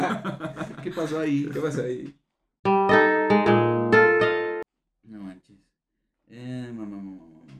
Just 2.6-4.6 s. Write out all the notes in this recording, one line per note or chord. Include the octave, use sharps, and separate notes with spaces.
G3
D#4 A4 D#5
G#3
A#2 G#3
F4 A4
C5 D#5 F5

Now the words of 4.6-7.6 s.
No manches. Eh, mamá, mamá, mamá.